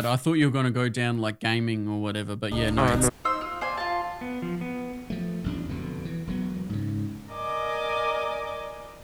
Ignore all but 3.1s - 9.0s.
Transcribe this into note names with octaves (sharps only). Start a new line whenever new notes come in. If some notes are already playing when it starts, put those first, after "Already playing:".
D#4 C5 E6
F4
C5 D5 G#5
F4 A5
B3
F3
B3
F3 A3
A1 E2 D4
F1 B2 D3
E3
E1 F#3 B3
G#2 C#3
A#4 D5 D#5 G#5 D6